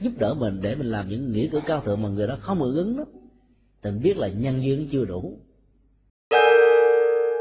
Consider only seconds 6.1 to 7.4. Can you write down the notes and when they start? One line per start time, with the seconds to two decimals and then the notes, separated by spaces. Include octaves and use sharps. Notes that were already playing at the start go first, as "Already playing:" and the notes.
6.31 A4 A#4 D5 F#5 G#5 G6